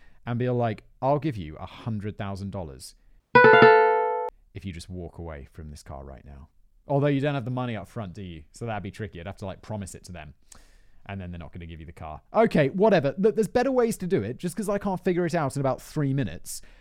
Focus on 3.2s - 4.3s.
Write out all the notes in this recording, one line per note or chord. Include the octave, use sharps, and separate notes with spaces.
B4
A4
F5
A4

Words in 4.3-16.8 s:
if you just walk away from this car right now." Although you don't have the money up front, do you? So that'd be tricky. I'd have to like promise it to them. And then they're not going to give you the car. Okay, whatever. There's better ways to do it. Just because I can't figure it out in about three minutes